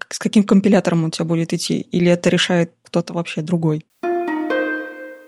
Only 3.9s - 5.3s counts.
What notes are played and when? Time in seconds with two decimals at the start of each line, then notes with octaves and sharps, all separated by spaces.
4.03 F4
4.28 D#4
4.50 C5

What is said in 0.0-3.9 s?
с каким компилятором у тебя будет идти? Или это решает кто-то вообще другой?